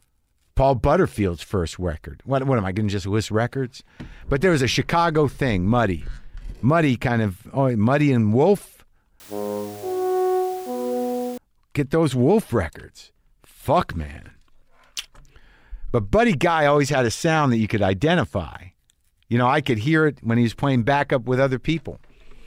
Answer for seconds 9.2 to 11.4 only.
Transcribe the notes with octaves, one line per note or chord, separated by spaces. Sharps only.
G#2
F#4
B3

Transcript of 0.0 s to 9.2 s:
Paul Butterfield's first record. What, what am I going to just list records? But there was a Chicago thing, Muddy. Muddy kind of, oh, Muddy and Wolf.